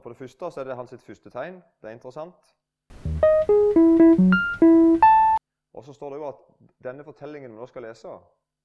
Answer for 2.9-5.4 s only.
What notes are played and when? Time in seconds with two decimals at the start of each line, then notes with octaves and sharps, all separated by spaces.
3.05 D#2
3.23 D#5
3.49 G#4
3.76 E4
4.00 E4
4.18 F#3
4.32 F6
4.62 E4
5.03 A5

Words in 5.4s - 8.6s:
Og så står det jo at denne fortellingen vi nå skal lese